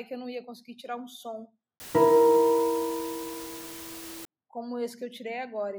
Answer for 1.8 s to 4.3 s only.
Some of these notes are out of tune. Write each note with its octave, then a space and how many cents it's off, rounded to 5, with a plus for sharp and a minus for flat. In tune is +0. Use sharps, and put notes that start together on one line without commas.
E4 +0 A#4 +10